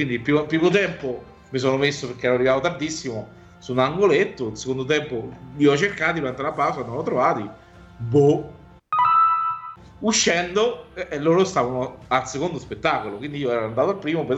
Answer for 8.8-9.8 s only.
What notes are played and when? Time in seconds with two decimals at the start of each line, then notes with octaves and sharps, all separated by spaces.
8.93 D#6
8.99 B5
9.05 E6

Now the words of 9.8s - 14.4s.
uscendo eh, e loro stavano al secondo spettacolo quindi io ero andato al primo per